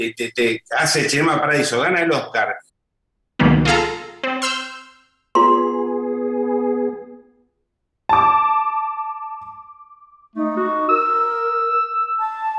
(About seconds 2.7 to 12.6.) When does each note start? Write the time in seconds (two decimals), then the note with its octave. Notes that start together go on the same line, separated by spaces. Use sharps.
3.39 C#2 B2 D#3 F#3 A#3 B3
3.65 F4 G#4 A4 F5 A#5
4.23 C4
4.42 C6 E6 F6 G6
5.35 B3 F4 G#4 C6
8.09 A5 D6
10.35 A3 D#4
10.57 F#4
10.89 A#4 E6
12.19 A5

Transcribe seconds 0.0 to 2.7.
te, hace Cinema Paradiso, gana el Oscar.